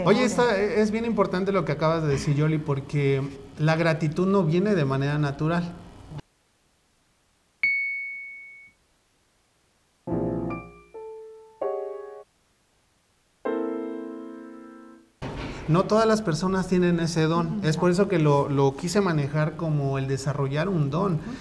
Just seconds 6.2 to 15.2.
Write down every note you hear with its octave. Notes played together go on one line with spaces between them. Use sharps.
C#7
A#1 C3 E3 F3
D6 D7
A4
G4 G#4 C#5 D#5 F#5 C#6
A#3 C4 E4 A4 A#4 C5